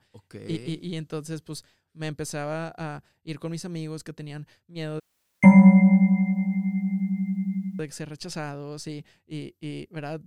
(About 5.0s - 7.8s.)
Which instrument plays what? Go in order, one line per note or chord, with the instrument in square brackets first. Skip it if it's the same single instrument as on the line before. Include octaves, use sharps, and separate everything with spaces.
[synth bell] F#3 G3 C7